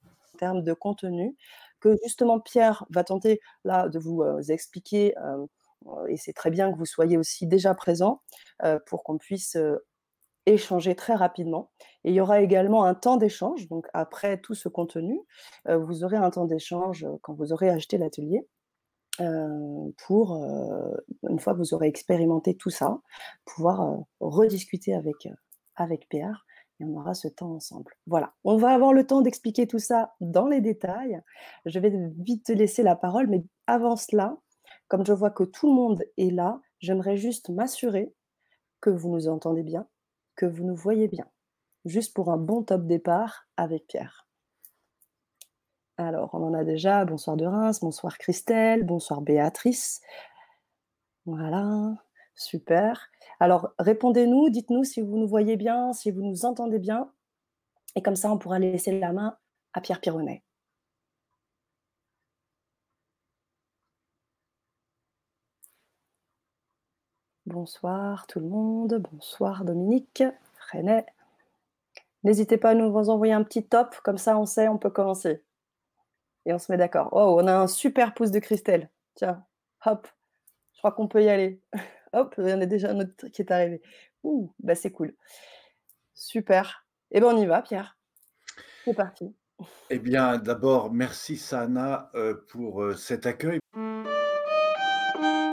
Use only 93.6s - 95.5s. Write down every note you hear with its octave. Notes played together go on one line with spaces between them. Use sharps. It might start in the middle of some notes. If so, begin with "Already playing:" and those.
A3
D5
D#5
G5
D#4 G5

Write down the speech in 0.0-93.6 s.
termes de contenu que justement Pierre va tenter là de vous euh, expliquer. Euh, et c'est très bien que vous soyez aussi déjà présent euh, pour qu'on puisse échanger très rapidement. Et il y aura également un temps d'échange. Donc après tout ce contenu, vous aurez un temps d'échange quand vous aurez acheté l'atelier. pour, une fois que vous aurez expérimenté tout ça, pouvoir rediscuter avec, avec Pierre et on aura ce temps ensemble. Voilà, on va avoir le temps d'expliquer tout ça dans les détails. Je vais vite te laisser la parole, mais avant cela, comme je vois que tout le monde est là, j'aimerais juste m'assurer que vous nous entendez bien, que vous nous voyez bien, juste pour un bon top départ avec Pierre. Alors, on en a déjà. Bonsoir de Reims, bonsoir Christelle, bonsoir Béatrice. Voilà. Super. Alors, répondez-nous, dites-nous si vous nous voyez bien, si vous nous entendez bien. Et comme ça, on pourra laisser la main à Pierre Pironnet. Bonsoir tout le monde. Bonsoir Dominique, René. N'hésitez pas à nous envoyer un petit top, comme ça on sait, on peut commencer. Et on se met d'accord. Oh, on a un super pouce de Christelle. Tiens, hop, je crois qu'on peut y aller. Hop, il y en a déjà un autre qui est arrivé. Ouh, bah c'est cool. Super. Eh bien, on y va, Pierre. C'est parti. Eh bien, d'abord, merci Sana euh, pour euh, cet accueil.